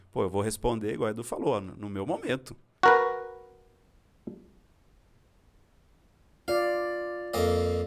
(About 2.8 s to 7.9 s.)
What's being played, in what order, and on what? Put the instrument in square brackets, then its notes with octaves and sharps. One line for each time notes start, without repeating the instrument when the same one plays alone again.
[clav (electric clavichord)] F#4 A#4 B4
[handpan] F4 D5 [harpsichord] F5
[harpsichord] F2 A#3 D#5